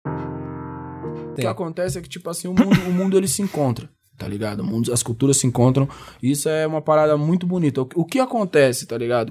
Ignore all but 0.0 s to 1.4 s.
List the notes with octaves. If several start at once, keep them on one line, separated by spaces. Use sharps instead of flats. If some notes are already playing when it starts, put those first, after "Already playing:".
F2 C3 D#3
D#3 A#3 F4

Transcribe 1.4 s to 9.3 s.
que acontece é que, tipo assim, o mundo, o mundo ele se encontra. Tá ligado? O mundo, as culturas se encontram. Isso é uma parada muito bonita. O, o que acontece, tá ligado?